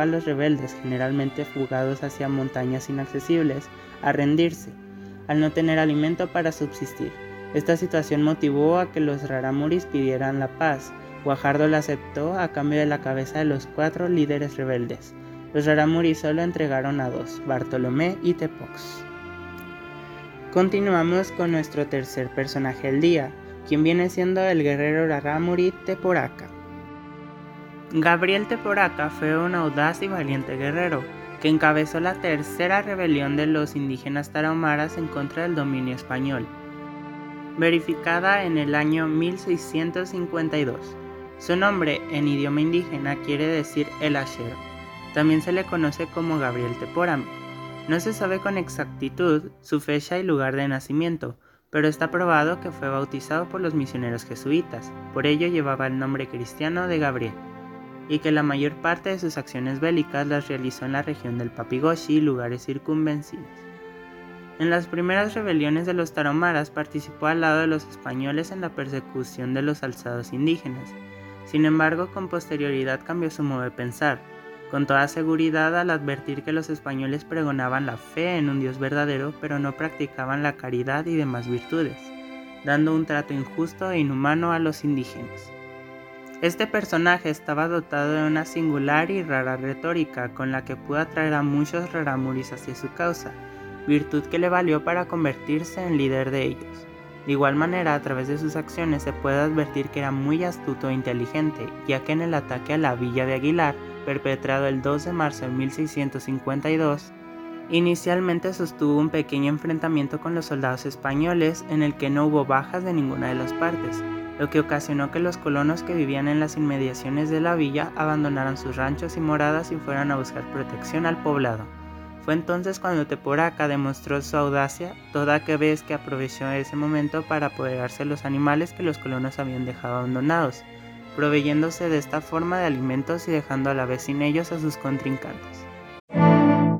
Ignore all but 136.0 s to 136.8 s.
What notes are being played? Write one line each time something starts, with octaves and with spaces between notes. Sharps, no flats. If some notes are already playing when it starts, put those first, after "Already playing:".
A2 E3 D4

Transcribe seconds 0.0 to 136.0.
a los rebeldes, generalmente fugados hacia montañas inaccesibles, a rendirse, al no tener alimento para subsistir. Esta situación motivó a que los raramuris pidieran la paz. Guajardo la aceptó a cambio de la cabeza de los cuatro líderes rebeldes. Los raramuris solo entregaron a dos, Bartolomé y Tepox. Continuamos con nuestro tercer personaje del día, quien viene siendo el guerrero raramuri Teporaca. Gabriel Teporaca fue un audaz y valiente guerrero, que encabezó la tercera rebelión de los indígenas tarahumaras en contra del dominio español, verificada en el año 1652. Su nombre en idioma indígena quiere decir el ashero. También se le conoce como Gabriel Teporame. No se sabe con exactitud su fecha y lugar de nacimiento, pero está probado que fue bautizado por los misioneros jesuitas, por ello llevaba el nombre cristiano de Gabriel y que la mayor parte de sus acciones bélicas las realizó en la región del Papigoshi y lugares circunvencinos. En las primeras rebeliones de los tarahumaras participó al lado de los españoles en la persecución de los alzados indígenas. Sin embargo, con posterioridad cambió su modo de pensar. con toda seguridad al advertir que los españoles pregonaban la fe en un Dios verdadero, pero no practicaban la caridad y demás virtudes, dando un trato injusto e inhumano a los indígenas. Este personaje estaba dotado de una singular y rara retórica con la que pudo atraer a muchos raramuris hacia su causa, virtud que le valió para convertirse en líder de ellos. De igual manera, a través de sus acciones se puede advertir que era muy astuto e inteligente, ya que en el ataque a la villa de Aguilar, perpetrado el 2 de marzo de 1652, inicialmente sostuvo un pequeño enfrentamiento con los soldados españoles en el que no hubo bajas de ninguna de las partes, lo que ocasionó que los colonos que vivían en las inmediaciones de la villa abandonaran sus ranchos y moradas y fueran a buscar protección al poblado. Fue entonces cuando Teporaca demostró su audacia, toda que vez que aprovechó ese momento para apoderarse de los animales que los colonos habían dejado abandonados, proveyéndose de esta forma de alimentos y dejando a la vez sin ellos a sus contrincantes,